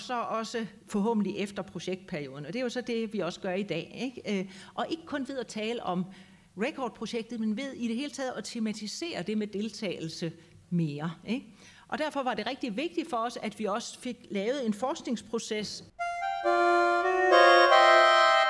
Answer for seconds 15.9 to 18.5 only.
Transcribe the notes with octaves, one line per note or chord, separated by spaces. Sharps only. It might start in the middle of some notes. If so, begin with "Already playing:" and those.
F5
G5
F4 D5
F#4
F4 C5 C#5 D#5 C#6
D#5 E5 G5 C6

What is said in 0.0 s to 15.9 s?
så også forhåbentlig efter projektperioden. Og det er jo så det, vi også gør i dag. Ikke? Øh, og ikke kun ved at tale om rekordprojektet, men ved i det hele taget at tematisere det med deltagelse mere. Ikke? Og derfor var det rigtig vigtigt for os, at vi også fik lavet en forskningsproces,